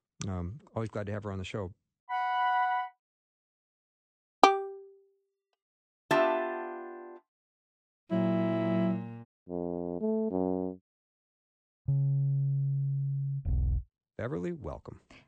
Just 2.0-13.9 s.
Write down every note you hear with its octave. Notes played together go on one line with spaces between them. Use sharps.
F#5 B5
G4
B3 D4 F4 G4 E5 A5
A#2 F#3 E4
F2
A3
F#2
C#3
E1 B1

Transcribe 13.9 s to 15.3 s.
Beverly, welcome.